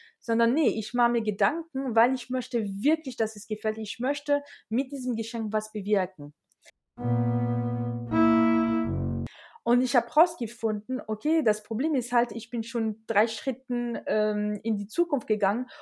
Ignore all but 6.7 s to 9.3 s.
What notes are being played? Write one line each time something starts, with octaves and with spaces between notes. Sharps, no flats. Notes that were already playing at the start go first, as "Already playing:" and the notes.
A#2 B3
A#3 E4
F#1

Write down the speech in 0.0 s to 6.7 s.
sondern nee, ich mache mir Gedanken, weil ich möchte wirklich, dass es gefällt. Ich möchte mit diesem Geschenk was bewirken.